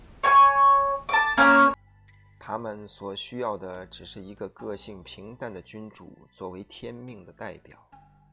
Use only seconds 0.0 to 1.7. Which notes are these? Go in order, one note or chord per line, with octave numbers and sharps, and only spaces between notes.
C#5 G#5 C#6
A5 D6
A#3 C#4 C#5 D6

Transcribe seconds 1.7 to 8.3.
他们所需要的只是一个个性平淡的君主作为天命的代表，